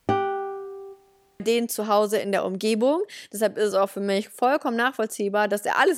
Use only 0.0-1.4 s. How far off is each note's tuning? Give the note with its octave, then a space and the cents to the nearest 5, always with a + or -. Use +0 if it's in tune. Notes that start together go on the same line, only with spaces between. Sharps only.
G4 +0 F#5 +0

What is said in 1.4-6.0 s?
denen zu Hause in der Umgebung. Deshalb ist es auch für mich vollkommen nachvollziehbar, dass er alles